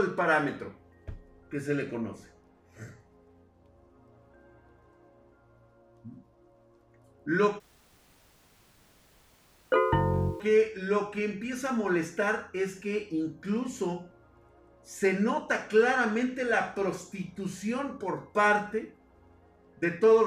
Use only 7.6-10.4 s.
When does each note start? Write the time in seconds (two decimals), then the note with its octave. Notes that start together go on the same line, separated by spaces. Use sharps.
9.72 F#4 A4 C5
9.92 F#1 E4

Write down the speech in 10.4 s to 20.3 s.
que, lo que empieza a molestar es que incluso se nota claramente la prostitución por parte de todos